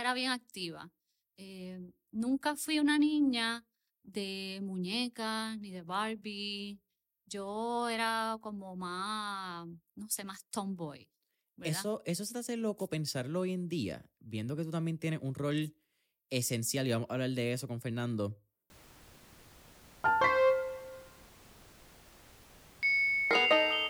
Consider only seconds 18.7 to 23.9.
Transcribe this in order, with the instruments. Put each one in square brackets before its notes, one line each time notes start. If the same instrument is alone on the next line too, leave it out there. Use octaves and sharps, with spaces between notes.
[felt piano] A5 F6
[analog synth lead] C5 [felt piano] C#6 B6
[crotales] C#7
[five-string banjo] B3 G#4 A#4 [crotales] C7 F7
[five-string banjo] D#4 A4 D#5
[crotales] D#6 F7 G7